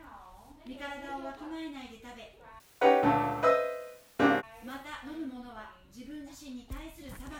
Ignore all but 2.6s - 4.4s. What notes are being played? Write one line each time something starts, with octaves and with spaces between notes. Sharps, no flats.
C#4 D#4 G4 B4 F#5 A#5
C#2 A#2 D3 A3
B4 C5 D#5 E5 D#6 E6
G#2 C#3 A#3 C4 D4 G4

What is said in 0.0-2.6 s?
身体をわきまえないで食べ